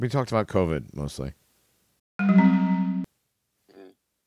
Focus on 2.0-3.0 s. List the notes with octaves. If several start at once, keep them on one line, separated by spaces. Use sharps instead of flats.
G3
F#3
C4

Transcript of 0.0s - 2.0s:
We talked about COVID mostly.